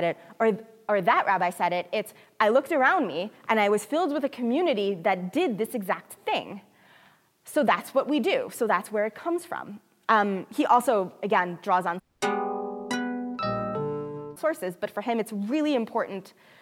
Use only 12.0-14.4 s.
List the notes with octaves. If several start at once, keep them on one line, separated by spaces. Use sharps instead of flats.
G3 G#3 B3
B3 B4 B5
A#1 G3 D#5 E6
D3 A4